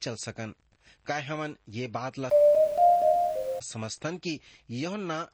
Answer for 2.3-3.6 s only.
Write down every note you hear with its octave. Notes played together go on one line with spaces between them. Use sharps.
D5
D#5
F5
D#5
C5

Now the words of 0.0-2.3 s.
चल सकन। काय हमन ये बात ला